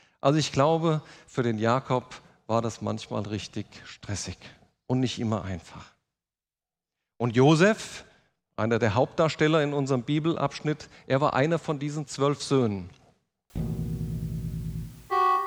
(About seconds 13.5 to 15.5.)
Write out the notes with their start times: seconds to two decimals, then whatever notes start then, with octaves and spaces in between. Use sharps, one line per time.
13.55 A1 D#2 B2
15.11 F#4 G4